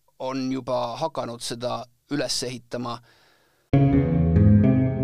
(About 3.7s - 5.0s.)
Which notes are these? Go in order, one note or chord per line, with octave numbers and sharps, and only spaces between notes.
C#3
E2
G#2
C3